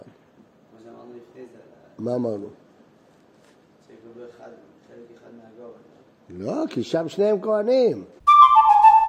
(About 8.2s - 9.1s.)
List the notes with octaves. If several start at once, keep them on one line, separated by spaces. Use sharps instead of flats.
D6
C6
A5
G#5
A5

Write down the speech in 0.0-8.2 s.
כמו שאמרנו לפני זה, מה אמרנו? שיקבלו אחד, חלק אחד מהגובה. לא, כי שם שניהם כהנים.